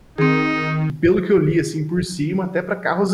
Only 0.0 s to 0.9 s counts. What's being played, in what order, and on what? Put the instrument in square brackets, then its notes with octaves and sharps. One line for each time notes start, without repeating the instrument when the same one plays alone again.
[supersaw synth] D#3 [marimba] C4 G#4 [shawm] D#4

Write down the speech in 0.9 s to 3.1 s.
pelo que eu li assim por cima, até para carros